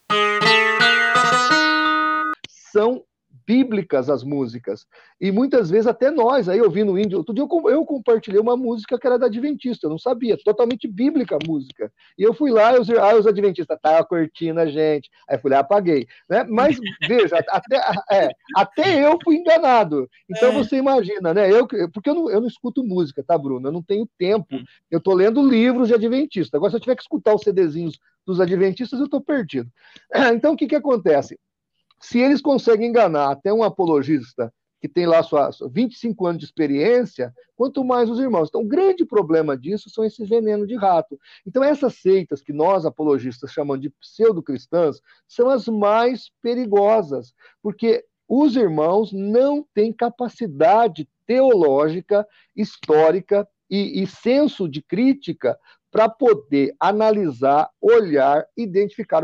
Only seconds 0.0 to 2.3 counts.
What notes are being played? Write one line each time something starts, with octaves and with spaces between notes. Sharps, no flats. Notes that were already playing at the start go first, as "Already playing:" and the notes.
G#3 D#6
G#3
A3 B6
A#3 F#6
B3 D#6
A#3
B3
D#4 F#6
D#6